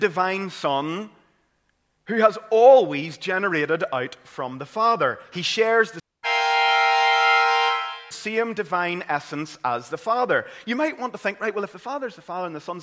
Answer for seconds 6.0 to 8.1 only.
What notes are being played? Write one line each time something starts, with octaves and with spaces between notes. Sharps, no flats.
A#4 E5 F5 G5 G#5 C6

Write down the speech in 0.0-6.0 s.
divine Son who has always generated out from the Father. He shares the